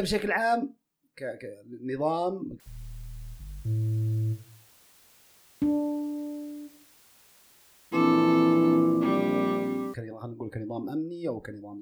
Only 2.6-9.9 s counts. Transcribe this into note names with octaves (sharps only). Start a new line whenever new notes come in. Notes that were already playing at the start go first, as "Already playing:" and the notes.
D#1
G1
A2
D4
A#1 E3 C4 D4 A4 D6
G3